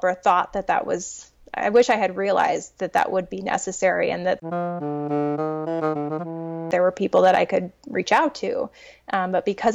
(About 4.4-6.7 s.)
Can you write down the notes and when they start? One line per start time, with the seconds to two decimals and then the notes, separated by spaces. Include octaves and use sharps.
4.43 E3
4.51 F3
4.80 D3
5.09 D3
5.38 D#3
5.66 E3
5.81 D#3
5.95 D3
6.10 D#3
6.19 F3
6.24 E3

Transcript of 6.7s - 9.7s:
there were people that I could reach out to. Um, but because